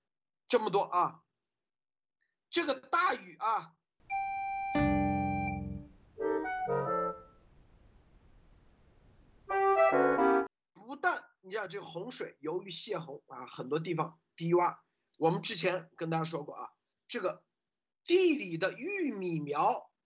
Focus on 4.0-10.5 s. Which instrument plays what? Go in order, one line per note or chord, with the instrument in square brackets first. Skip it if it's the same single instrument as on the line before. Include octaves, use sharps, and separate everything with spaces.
[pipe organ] G5
[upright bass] C2 F2 [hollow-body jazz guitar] D4
[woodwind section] F#2 D#4 G4 A4
F#5
G#2 C#3 F#3 A#4
A2 F3 D5 E6
G4
G4 E5
D2 D3 C#4 F#4 B4
A#3 B3 C#4 E4 G4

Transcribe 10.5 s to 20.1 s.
不但你像这个洪水，由于泄洪啊，很多地方低洼。我们之前跟大家说过啊，这个地里的玉米苗